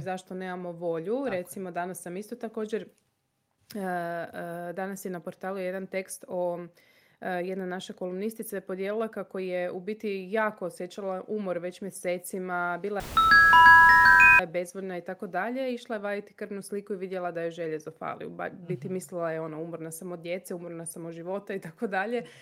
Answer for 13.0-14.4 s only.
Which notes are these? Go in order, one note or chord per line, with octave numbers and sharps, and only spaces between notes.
E6
G#6
B5
G#6
A#6
G6
D#7